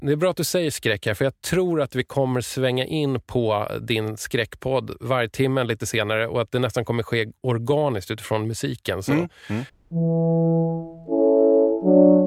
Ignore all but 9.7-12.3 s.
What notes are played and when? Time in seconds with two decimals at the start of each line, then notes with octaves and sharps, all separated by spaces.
9.93 E3
11.08 C#4 E4 A4
11.84 F#3 D4